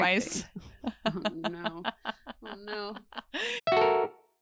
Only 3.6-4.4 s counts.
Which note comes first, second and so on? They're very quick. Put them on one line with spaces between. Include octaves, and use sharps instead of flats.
E5 F#4 A4 A#4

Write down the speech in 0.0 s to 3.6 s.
Twice. Oh, no. Oh, no.